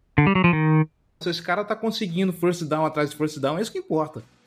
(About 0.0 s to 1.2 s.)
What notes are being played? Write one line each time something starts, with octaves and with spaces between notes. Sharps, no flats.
D3
G3
F#3
F3
D#3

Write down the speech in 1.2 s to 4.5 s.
Se esse cara tá conseguindo first down atrás de first down, é isso que importa.